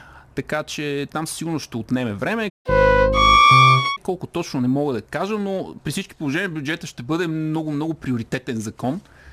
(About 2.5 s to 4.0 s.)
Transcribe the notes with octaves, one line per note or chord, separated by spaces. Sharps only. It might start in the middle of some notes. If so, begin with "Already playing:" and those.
G#1 B4 C5
C#6 D6
C3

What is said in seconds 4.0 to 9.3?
Колко точно не мога да кажа, но при всички положения бюджета ще бъде много-много приоритетен закон